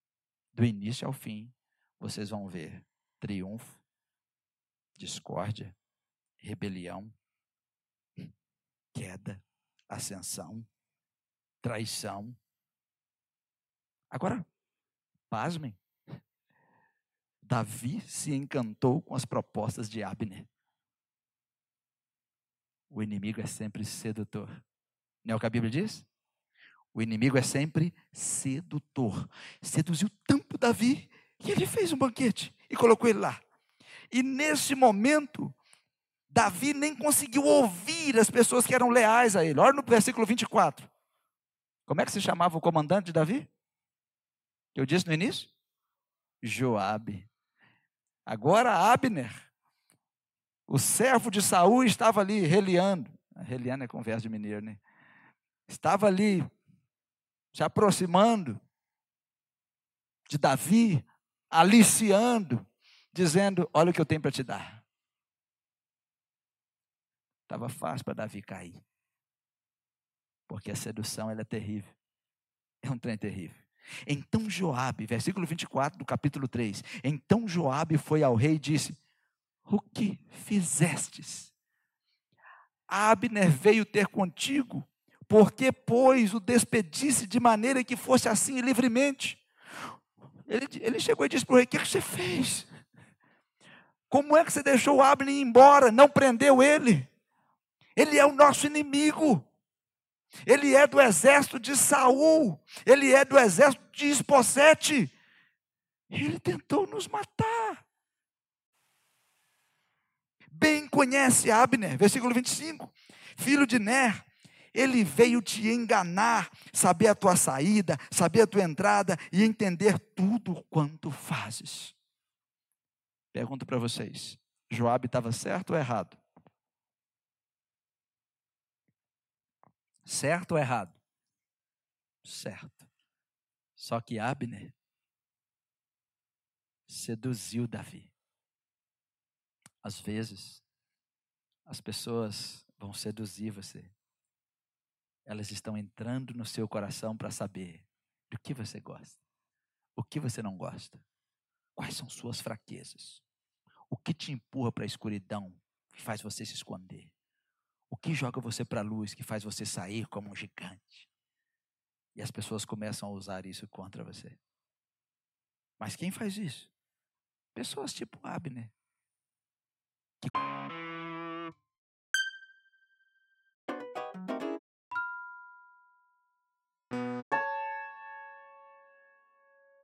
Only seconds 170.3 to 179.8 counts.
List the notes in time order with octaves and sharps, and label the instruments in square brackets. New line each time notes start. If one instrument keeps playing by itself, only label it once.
[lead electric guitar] C#2 C#3 [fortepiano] C6
[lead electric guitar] E3
[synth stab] G6
[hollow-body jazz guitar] B3 D4 F#4 C5
B4
G4 B4 C#5 D#5 F#5
F#3
A3 C4 D#4 F#4 G4 A#4
C#4 D4 E4 G#4 A#4
[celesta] B5 F6
[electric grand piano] B2 B3
[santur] C#5 A5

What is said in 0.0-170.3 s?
Do início ao fim, vocês vão ver triunfo, discórdia, rebelião, queda, ascensão, traição. Agora, pasmem, Davi se encantou com as propostas de Abner. O inimigo é sempre sedutor. Não é o que a Bíblia diz? O inimigo é sempre sedutor. Seduziu tanto Davi que ele fez um banquete e colocou ele lá. E nesse momento, Davi nem conseguiu ouvir as pessoas que eram leais a ele. Olha no versículo 24. Como é que se chamava o comandante de Davi? Eu disse no início? Joabe. Agora Abner, o servo de Saul, estava ali reliando. Reliando é conversa de mineiro, né? Estava ali se aproximando de Davi, aliciando, dizendo: Olha o que eu tenho para te dar. Estava fácil para Davi cair. Porque a sedução ela é terrível. É um trem terrível. Então Joabe, versículo 24 do capítulo 3. Então Joabe foi ao rei e disse: O que fizestes? Abner veio ter contigo, porque pois o despedisse de maneira que fosse assim livremente. Ele, ele chegou e disse para o rei: O que, que você fez? Como é que você deixou Abner ir embora? Não prendeu ele? Ele é o nosso inimigo. Ele é do exército de Saul. Ele é do exército de Esposete. Ele tentou nos matar. Bem conhece Abner, versículo 25. Filho de Ner, ele veio te enganar, saber a tua saída, saber a tua entrada e entender tudo quanto fazes. Pergunto para vocês: Joabe estava certo ou errado? Certo ou errado? Certo. Só que Abner seduziu Davi. Às vezes, as pessoas vão seduzir você. Elas estão entrando no seu coração para saber do que você gosta, o que você não gosta, quais são suas fraquezas, o que te empurra para a escuridão, que faz você se esconder. O que joga você para a luz que faz você sair como um gigante? E as pessoas começam a usar isso contra você. Mas quem faz isso? Pessoas tipo Abner, que